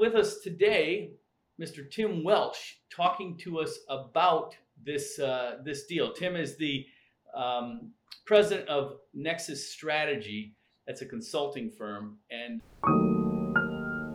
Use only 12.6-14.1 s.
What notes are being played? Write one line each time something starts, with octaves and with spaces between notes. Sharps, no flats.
C#6
D#2 D#3 F#3 A3 D#6
F6